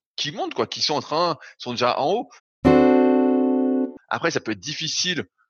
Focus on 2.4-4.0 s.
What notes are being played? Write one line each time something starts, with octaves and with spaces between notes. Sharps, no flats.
C4 D4 F#4 A4 C5